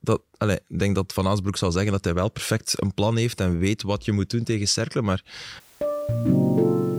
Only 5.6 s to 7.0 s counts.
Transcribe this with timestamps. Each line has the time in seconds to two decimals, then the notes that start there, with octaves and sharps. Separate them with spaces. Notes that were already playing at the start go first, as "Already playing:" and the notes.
5.81 D5
6.09 A#2
6.25 C#3 F#3 C4 D#4
6.58 F4 A4